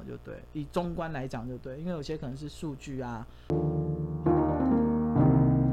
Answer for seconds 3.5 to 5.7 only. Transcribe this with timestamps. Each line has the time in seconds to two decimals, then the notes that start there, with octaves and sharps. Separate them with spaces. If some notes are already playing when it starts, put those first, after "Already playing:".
Already playing: D#2 D3 F3 A4
4.26 D#2 D#3 F4
4.37 D#4
4.49 D4
4.60 C4
4.71 A#3
5.16 C2 C3 D#3